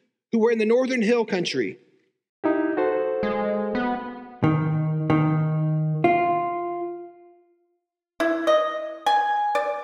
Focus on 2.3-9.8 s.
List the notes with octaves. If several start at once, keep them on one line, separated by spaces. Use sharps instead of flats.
D#4 E4 G4
F#4 A4 C5
G#3
B3
D#3
D#3
F4
E4
D#5
G#5
D5